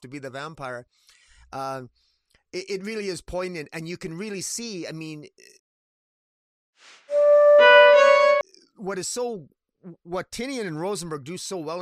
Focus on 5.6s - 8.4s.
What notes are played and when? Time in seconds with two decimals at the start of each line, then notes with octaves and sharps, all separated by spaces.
7.10 D5
7.59 B4
7.95 C#5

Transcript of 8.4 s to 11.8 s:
what is so what Tynion and Rosenberg do so well